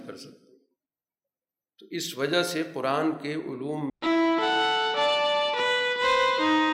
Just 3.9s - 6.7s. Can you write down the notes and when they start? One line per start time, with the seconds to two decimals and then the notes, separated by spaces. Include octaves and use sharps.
4.03 E4
4.40 A4 F#5
4.96 D5 A5
5.55 B4
5.98 B4 C5
6.40 D#4